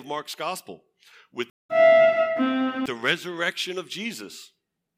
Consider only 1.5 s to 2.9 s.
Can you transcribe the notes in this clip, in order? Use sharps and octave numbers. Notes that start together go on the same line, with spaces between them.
E5 F5
C4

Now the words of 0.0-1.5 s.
of Mark's gospel, with